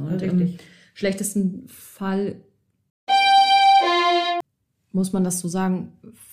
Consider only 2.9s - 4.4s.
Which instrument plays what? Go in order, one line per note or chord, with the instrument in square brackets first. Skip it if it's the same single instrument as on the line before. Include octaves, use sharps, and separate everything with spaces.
[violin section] G5
F4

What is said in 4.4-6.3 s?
muss man das so sagen,